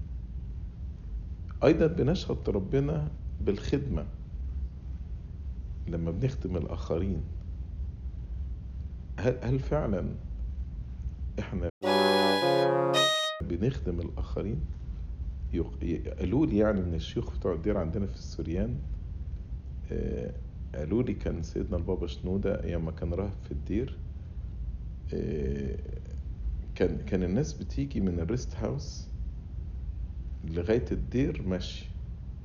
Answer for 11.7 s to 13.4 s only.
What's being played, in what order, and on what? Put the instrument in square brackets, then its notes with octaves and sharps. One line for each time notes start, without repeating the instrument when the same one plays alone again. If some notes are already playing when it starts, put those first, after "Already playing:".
[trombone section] G2 [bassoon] F#3 [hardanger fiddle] B4 G#5
[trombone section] C#3 [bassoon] F3
[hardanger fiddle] D#5